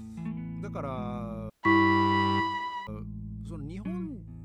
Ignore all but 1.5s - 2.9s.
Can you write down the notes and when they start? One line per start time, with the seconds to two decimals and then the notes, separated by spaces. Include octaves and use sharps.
1.65 G2 E4 B5 C#6 B6